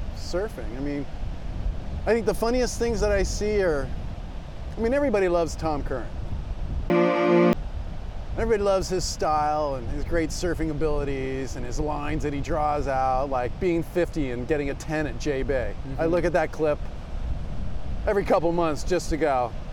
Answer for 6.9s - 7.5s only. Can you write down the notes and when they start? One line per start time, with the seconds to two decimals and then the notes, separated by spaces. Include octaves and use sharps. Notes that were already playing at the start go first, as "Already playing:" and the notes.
Already playing: F3 A#3 D4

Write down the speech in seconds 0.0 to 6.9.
surfing. I mean, I think the funniest things that I see are, I mean, everybody loves Tom Curren.